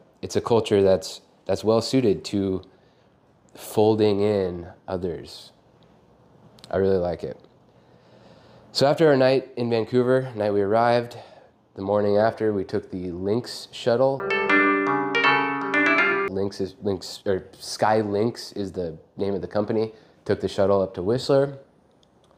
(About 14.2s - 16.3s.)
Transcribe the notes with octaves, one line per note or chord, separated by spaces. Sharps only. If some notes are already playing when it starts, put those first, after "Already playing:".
Already playing: C#2 G3
A4
G3 D4
C#3
A#4
C#3 A4
G3
D4
E4
G3 F4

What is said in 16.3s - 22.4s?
Lynx is Lynx or Sky Lynx is the name of the company. Took the shuttle up to Whistler.